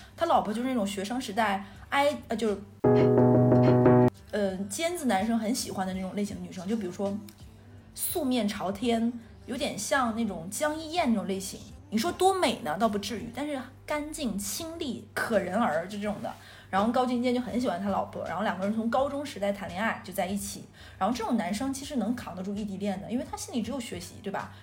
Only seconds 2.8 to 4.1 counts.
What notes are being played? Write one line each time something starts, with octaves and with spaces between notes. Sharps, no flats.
B2 G#4
B2
B2
B2
B2
B2
B2